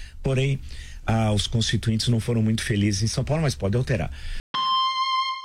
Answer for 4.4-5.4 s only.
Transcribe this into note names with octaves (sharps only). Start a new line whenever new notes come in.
C6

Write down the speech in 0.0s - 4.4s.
porém ah, os constituintes não foram muito felizes em São Paulo, mas pode alterar.